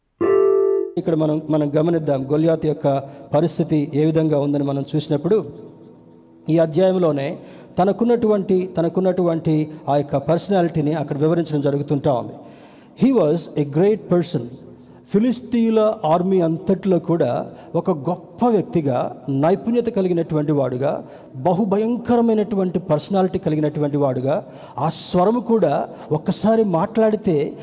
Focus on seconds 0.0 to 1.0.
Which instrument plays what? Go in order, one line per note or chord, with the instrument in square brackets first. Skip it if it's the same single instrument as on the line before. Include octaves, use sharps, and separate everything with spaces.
[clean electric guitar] F4 G4 A4 D5 E5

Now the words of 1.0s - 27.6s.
ఇక్కడ మనం మనం గమనిద్దాం గొలియాత్ యొక్క పరిస్థితి ఏ విధంగా ఉందని మనం చూసినప్పుడు ఈ అధ్యాయంలోనే తనకున్నటువంటి తనకున్నటువంటి ఆ యొక్క పర్సనాలిటీని అక్కడ వివరించడం జరుగుతుంటా ఉంది. He was a great person ఫిలిస్తీన్ల army అంతట్లో కూడా ఒక గొప్ప వ్యక్తిగా నైపుణ్యత కలిగినటువంటి వాడుగా బహుభయంకరమైనటువంటి పర్సనాలిటీ కలిగినటువంటి వాడుగా ఆ స్వరము కూడా ఒక్కసారి మాట్లాడితే